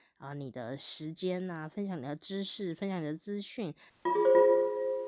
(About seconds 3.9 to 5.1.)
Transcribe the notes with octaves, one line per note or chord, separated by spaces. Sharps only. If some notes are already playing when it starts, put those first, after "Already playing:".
F4
G#4
C5
F4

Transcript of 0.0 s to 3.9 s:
啊，你的时间呐、啊，分享你的知识，分享你的资讯，